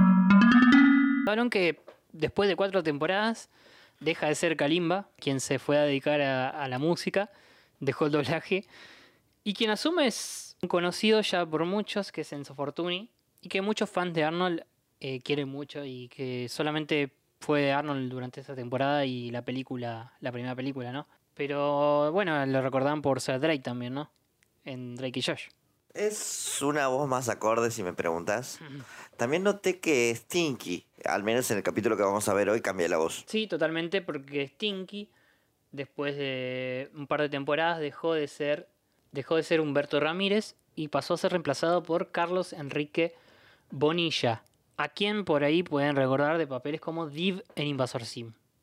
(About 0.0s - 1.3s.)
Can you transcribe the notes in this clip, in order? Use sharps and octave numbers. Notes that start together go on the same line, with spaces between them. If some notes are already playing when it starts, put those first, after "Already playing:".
Already playing: F#3 G3 A#3
G3
A#3
B3
B3
C#4